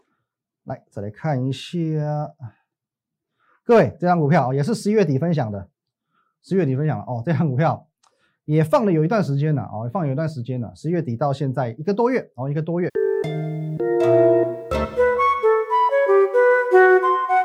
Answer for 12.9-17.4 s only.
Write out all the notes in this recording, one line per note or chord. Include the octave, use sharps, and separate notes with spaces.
G4 A4
D#3 F5
F4 A#4
B2 E4
D2 G3 A3 D#4 C5 E6
B4
C#6
A4
B5
C#5
G4
B4
F#4
C6
F#5